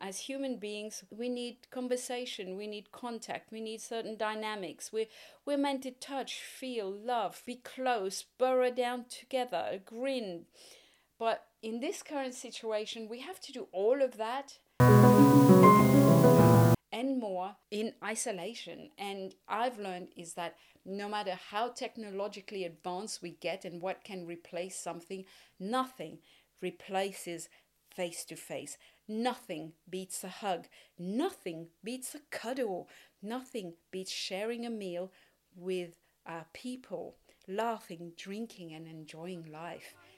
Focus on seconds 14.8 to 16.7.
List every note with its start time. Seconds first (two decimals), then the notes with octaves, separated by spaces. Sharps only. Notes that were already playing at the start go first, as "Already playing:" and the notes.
Already playing: B2
14.88 G#3
15.03 B3
15.18 C#3
15.33 C#3
15.49 F#3
15.63 G#3 C6
15.79 C3
15.94 C#4
16.08 E3
16.24 B3
16.38 A#2
16.54 A#2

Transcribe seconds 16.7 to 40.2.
and more in isolation. And I've learned is that no matter how technologically advanced we get and what can replace something, nothing replaces face to face. Nothing beats a hug. Nothing beats a cuddle. Nothing beats sharing a meal with uh, people, laughing, drinking, and enjoying life.